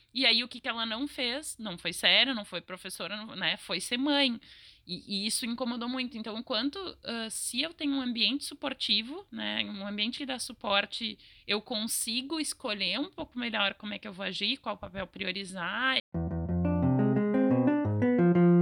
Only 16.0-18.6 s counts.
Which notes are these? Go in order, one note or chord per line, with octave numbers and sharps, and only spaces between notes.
E2
E2
F2
D4
C3
G#3
G#3
C4
B2
D4
G#2
B3
F3
F3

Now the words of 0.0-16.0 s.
E aí o que, que ela não fez? Não foi séria, não foi professora, não, né? Foi ser mãe. E, e, isso incomodou muito. Então, enquanto uh, se eu tenho um ambiente suportivo, né, um ambiente que dá suporte, eu consigo escolher um pouco melhor como é que eu vou agir, qual papel priorizar